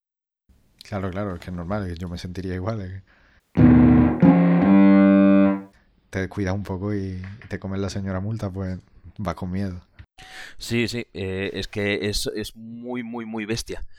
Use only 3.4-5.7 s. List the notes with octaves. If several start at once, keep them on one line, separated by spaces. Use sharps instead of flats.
A1 D#2 B2
F3 C#4
G2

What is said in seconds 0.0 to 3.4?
Claro, claro, es que es normal, yo me sentiría igual. ¿eh?